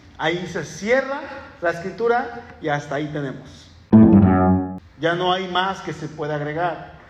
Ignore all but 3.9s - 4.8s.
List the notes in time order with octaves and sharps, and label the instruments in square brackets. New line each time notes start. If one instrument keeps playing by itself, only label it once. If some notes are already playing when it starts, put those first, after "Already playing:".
[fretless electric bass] A2
F2
G2
F#2